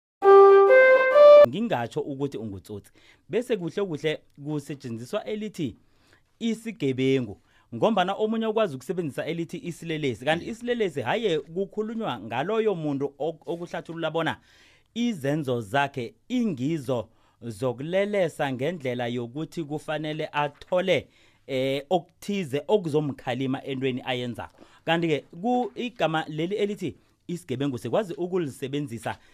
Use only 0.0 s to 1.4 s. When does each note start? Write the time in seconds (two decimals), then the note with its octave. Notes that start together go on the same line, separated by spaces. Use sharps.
0.24 G4
0.69 C5
1.13 D5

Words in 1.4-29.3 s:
ngingatsho ukuthi ungutsotsi. Bese kuhle kuhle kusetshenziswa elithi isigebengu ngombana omunye ukwazi ukusebenzisa elithi isilelesi. Kanti isilelesi haye kukhulunywa ngaloyo muntu ok- okuhlathulula bona izenzo zakhe ingizo zokulelesa ngendlela yokuthi kufanele athole eh okuthize okuzomkhalima entweni ayenzako. Kanti-ke ku igama leli elithi isigebengu sikwazi ukulisebenzisa